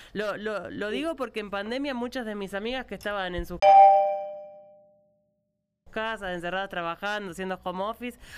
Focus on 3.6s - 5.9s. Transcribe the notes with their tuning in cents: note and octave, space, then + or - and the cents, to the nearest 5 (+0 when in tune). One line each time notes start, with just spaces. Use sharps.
D5 +35 G5 +0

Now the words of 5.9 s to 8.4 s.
casas, encerradas trabajando, haciendo home office,